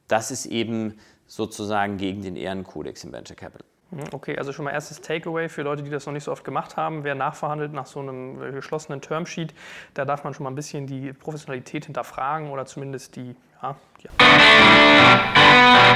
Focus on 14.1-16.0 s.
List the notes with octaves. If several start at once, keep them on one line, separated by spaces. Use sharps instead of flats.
D3 A3 B3
A3 D4
A2 G3
B2 G3
D3 G3 B3
B2 G3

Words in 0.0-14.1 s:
das ist eben sozusagen gegen den Ehrenkodex im Venture Capital. Hm, okay, also schon mal erstes Takeaway für Leute, die das noch nicht so oft gemacht haben. Wer nachverhandelt nach so einem äh, geschlossenen Termsheet, da darf man schon mal ein bisschen die Professionalität hinterfragen oder zumindest die, ja, die